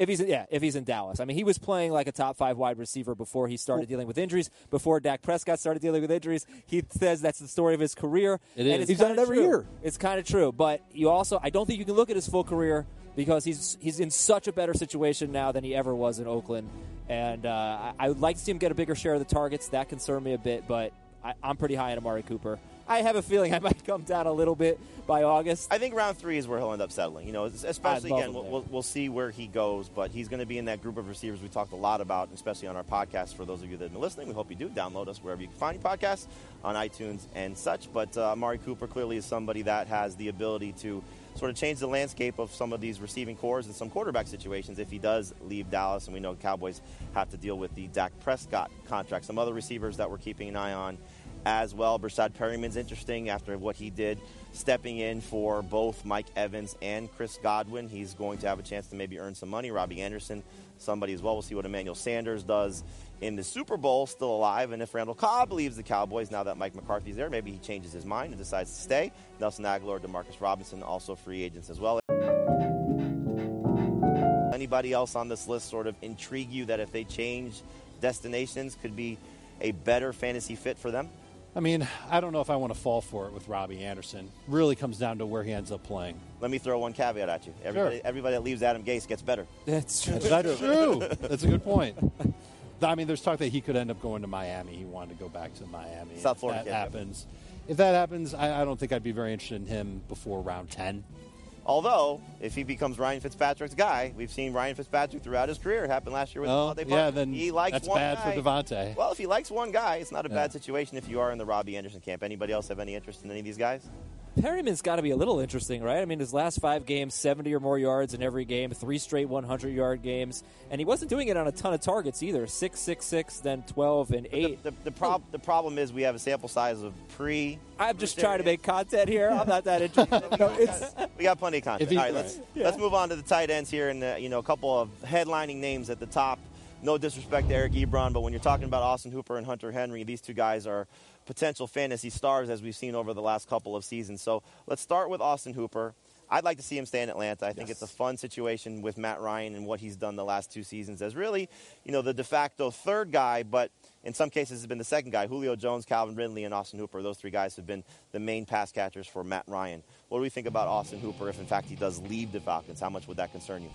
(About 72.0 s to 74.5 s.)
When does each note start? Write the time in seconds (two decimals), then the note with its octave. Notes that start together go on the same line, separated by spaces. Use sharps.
72.09 G2 E3 A3 C#5
72.28 D5
72.47 E2 C3 D#3 G3 F5
72.87 C#2 C#3 E3 G#3
73.26 A2 F#3 A3
73.64 C2 A#2 F3
74.03 E2 C#3 F#3 A3 F#5
74.22 F5